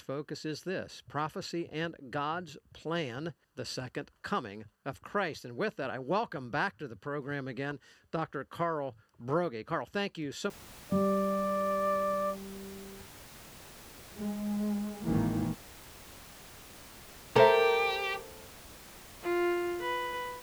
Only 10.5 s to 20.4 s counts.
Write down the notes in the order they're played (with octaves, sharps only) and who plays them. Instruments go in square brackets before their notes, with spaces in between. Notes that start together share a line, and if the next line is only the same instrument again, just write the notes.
[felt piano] G3 [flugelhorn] D5
[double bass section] G#3
G#1 A2 D#3 E3 A#3
[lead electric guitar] G4 [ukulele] A4 C5 E5 [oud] A#4
[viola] F4
B4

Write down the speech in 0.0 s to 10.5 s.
focus is this Prophecy and God's Plan, the Second Coming of Christ. And with that, I welcome back to the program again Dr. Carl Broggi. Carl, thank you so